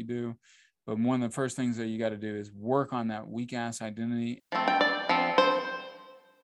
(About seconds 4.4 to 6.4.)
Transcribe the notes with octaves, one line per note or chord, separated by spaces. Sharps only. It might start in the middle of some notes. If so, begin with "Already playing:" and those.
F3 A3 C4
G5
D5
F3 C4
C5